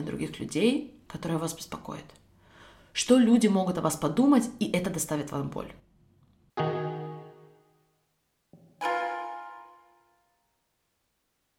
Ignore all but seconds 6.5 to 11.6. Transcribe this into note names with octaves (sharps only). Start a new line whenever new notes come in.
D#3 D#4 F#4 G#4
F4 A#4 B4 G#5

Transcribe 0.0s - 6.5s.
других людей, которое вас беспокоит? Что люди могут о вас подумать, и это доставит вам боль?